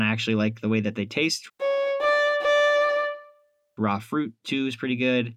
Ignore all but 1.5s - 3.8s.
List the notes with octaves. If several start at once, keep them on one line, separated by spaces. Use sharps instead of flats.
C#5
D5
D5